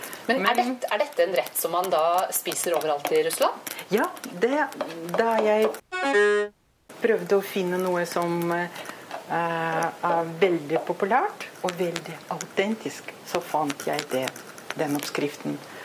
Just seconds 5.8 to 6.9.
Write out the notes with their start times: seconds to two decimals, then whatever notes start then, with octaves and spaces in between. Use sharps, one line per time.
5.93 F#4
6.03 C#4
6.13 G#3